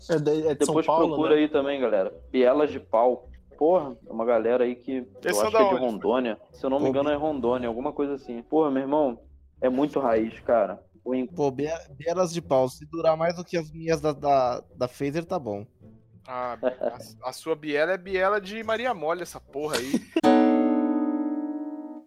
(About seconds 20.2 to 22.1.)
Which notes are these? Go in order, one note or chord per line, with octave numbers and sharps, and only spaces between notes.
B3 D4 D#4 A4 C#5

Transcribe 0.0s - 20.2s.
É de, é de São Depois Paulo, procura né? aí também, galera. Bielas de pau. Porra, é uma galera aí que eu Eles são acho da que é de onde? Rondônia. Se eu não me engano, é Rondônia, alguma coisa assim. Porra, meu irmão, é muito raiz, cara. O em- Pô, be- bielas de pau. Se durar mais do que as minhas da, da, da Phaser, tá bom. Ah, a, a sua biela é biela de Maria Mole, essa porra aí.